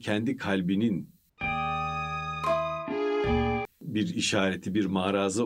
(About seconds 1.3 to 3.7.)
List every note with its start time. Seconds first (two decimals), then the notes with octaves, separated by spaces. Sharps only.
1.41 D#2 G#4 D5 G5 D#6
2.44 E4 C6
2.88 D4 F4 G#4
3.24 D2 A#2 D5 G5 B5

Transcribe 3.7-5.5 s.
bir işareti, bir marazı